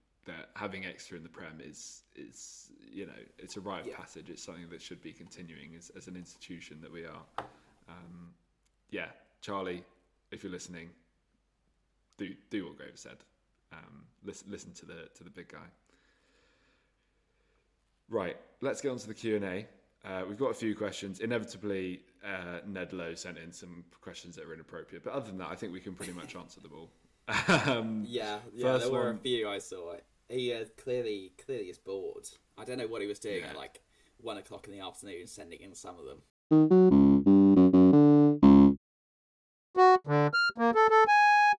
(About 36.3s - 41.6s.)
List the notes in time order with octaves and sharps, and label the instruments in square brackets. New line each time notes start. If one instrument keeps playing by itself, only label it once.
[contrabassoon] D#3
F#3
C#2
G2
F#2
F#2
D3
C#2
[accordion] F#4
D3
F6
A#3
A4
A4
G#5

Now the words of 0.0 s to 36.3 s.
that having Exeter in the Prem is is you know it's a rite of Yeah. passage. It's something that should be continuing as, as an institution that we are. Um, yeah, Charlie, if you're listening, do do what Grove said. Um, listen listen to the to the big guy. Right, let's get on to the Q and A. Uh, we've got a few questions. Inevitably, uh, Ned Lowe sent in some questions that are inappropriate, but other than that, I think we can pretty much answer them all. Um, Yeah, yeah. There were a few I saw. He uh, clearly clearly is bored. I don't know what he was doing Yeah. at like one o'clock in the afternoon, sending in some of them.